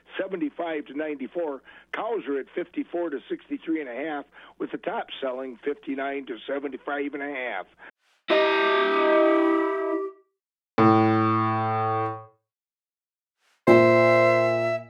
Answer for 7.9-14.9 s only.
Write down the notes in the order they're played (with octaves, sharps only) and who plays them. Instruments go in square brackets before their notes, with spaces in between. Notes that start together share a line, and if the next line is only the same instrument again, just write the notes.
[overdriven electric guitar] E4 D#5 [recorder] G4
[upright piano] A2
[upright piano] A#2 [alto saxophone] C5 [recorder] E5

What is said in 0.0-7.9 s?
75 to 94 cows are at 54 to 63 and a half with the top selling 59 to 75 and a half.